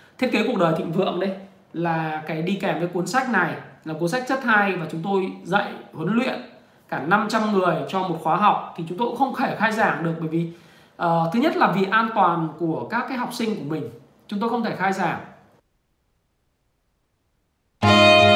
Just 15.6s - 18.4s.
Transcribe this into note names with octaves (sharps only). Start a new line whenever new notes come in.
G#2 F4 D#5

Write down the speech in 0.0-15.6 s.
thiết kế cuộc đời thịnh vượng đấy là cái đi kèm với cuốn sách này là cuốn sách chất hay và chúng tôi dạy huấn luyện cả 500 người cho một khóa học. Thì chúng tôi cũng không thể khai giảng được bởi vì uh, thứ nhất là vì an toàn của các cái học sinh của mình. Chúng tôi không thể khai giảng